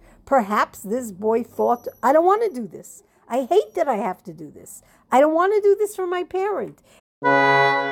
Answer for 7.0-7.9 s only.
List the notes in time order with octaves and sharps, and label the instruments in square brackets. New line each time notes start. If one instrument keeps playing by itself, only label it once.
[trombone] C#3 [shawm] B4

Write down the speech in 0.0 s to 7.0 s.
Perhaps this boy thought, I don't want to do this. I hate that I have to do this. I don't want to do this for my parent.